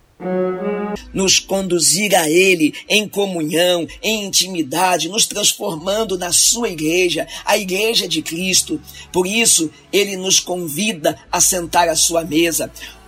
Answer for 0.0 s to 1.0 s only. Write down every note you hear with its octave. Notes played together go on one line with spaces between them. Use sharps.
F#3
G#3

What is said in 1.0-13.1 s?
nos conduzir a Ele em comunhão, em intimidade, nos transformando na Sua igreja, a igreja de Cristo. Por isso, Ele nos convida a sentar à Sua mesa.